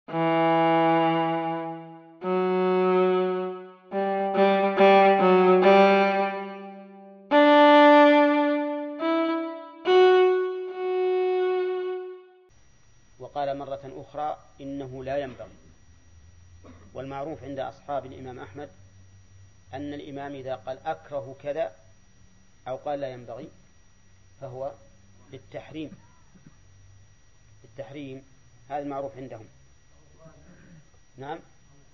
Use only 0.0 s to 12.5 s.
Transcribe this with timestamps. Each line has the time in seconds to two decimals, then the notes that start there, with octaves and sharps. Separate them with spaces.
0.11 E3
2.23 F#3
3.93 G3
4.35 G3
4.77 G3
5.20 F#3
5.62 G3
7.32 D4
9.01 E4
9.86 F#4
10.71 F#4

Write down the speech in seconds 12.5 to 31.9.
وقال مرة أخرى إنه لا ينبغي. والمعروف عند أصحاب الإمام أحمد أن الإمام إذا قال أكره كذا أو قال لا ينبغي فهو للتحريم. التحريم هذا المعروف عندهم. نعم.